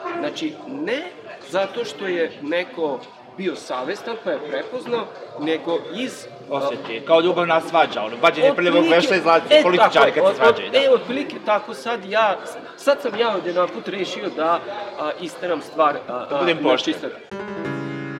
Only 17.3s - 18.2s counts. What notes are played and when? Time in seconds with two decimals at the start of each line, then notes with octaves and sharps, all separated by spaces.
17.31 G3
17.39 G#3
17.48 G3
17.56 E3
17.65 C#3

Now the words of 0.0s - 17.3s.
Znači, ne zato što je neko bio savestan pa je prepoznao, nego iz... Osjeti, kao ljubavna svađa, ono, bađenje prvog veša izlazi, e, političari kad se svađaju, da. E, otprilike tako sad ja, sad sam ja od jedan put rešio da a, isteram stvar a, da budem pošten.